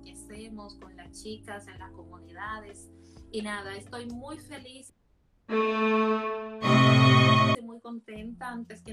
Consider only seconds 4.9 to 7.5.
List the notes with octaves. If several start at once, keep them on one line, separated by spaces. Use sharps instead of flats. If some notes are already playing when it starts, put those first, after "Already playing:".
A3
A2 C3 D#5 C#6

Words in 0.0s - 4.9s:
que hacemos con las chicas en las comunidades. Y nada, estoy muy feliz